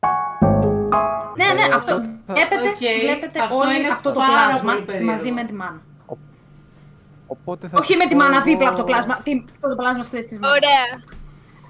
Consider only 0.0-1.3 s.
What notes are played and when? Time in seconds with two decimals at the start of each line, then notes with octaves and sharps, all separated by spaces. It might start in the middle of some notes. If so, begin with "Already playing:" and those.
0.03 F#5 G#5 C#6
0.42 G#1 A3 C#5 G5 D6
0.64 G#4
0.92 E5 G#5 C6 C#6 D#6